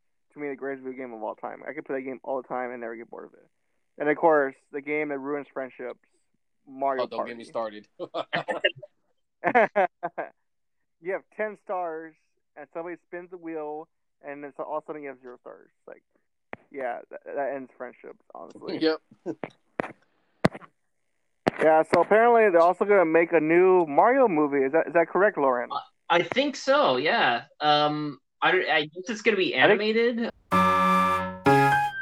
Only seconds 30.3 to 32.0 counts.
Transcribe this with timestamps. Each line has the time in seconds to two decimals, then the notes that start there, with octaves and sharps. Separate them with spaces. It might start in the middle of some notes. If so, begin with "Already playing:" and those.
30.52 F#2 D6
31.46 C#3 G#5
31.72 G6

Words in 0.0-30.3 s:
to me the greatest video game of all time. I could play that game all the time and never get bored of it. And of course, the game that ruins friendships, Mario Oh, don't get me started. you have ten stars, and somebody spins the wheel, and then all of a sudden you have zero stars. Like, yeah, that, that ends friendships, honestly. yep. Yeah. So apparently they're also gonna make a new Mario movie. Is that is that correct, Loren? I think so. Yeah. Um, I, don't- I guess it's gonna be I think- animated.